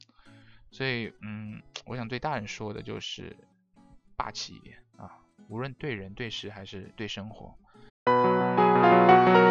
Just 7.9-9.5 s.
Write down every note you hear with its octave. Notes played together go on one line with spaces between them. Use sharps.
B2 B4 B5
F#3
B2
F#3 G#4 G#5
B2
F4 F5
F#3
B2 F#4 F#5
F#3
A#4 A#5